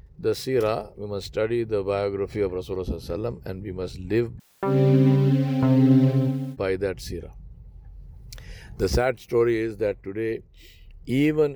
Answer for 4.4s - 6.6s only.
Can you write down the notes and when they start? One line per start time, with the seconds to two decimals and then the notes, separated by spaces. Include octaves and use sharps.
4.63 C#3 G3 C4
5.62 C3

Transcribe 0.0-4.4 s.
the seerah we must study the biography of rasulullah and we must live